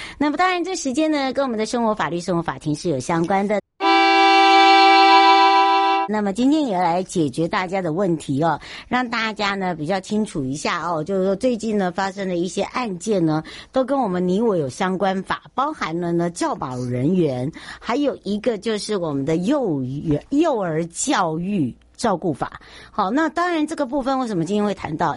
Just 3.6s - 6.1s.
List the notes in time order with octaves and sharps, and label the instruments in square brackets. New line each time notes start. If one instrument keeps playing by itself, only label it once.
[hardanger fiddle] E4 G4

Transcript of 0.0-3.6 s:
那么当然，这时间呢跟我们的生活法律、生活法庭是有相关的。